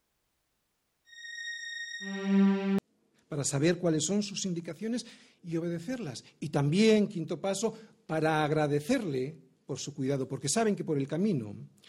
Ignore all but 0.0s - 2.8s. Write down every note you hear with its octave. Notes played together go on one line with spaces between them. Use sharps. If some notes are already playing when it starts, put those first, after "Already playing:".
A#6
G3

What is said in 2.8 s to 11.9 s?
Para saber cuáles son sus indicaciones y obedecerlas. Y también, quinto paso, para agradecerle por su cuidado, porque saben que por el camino